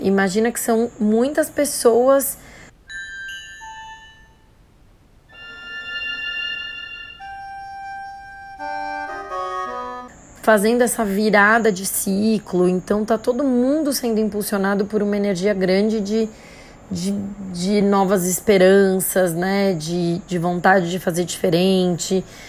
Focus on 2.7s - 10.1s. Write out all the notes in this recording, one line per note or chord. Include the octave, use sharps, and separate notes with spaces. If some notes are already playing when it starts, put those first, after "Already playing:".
G6 A6
F7 F#7
A5
F6 A6
G5
D4 G5
F4 G4 D#5 G5
F#4 C#5 D#5
B3